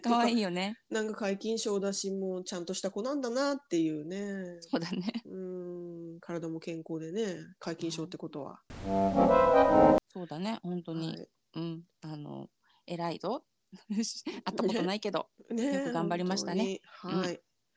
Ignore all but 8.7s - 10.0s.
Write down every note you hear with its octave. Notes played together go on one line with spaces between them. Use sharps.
G2
E3 F3 G3 A#3 C4 C#4
B4 C5 E5
C#4 B4 D#5 G5
E2 A2 D3 G#3 C4 D#4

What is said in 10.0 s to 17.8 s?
そうだね。本当に、はいうんあの偉いぞ。会ったことないけど。ねよく頑張りましたねはい。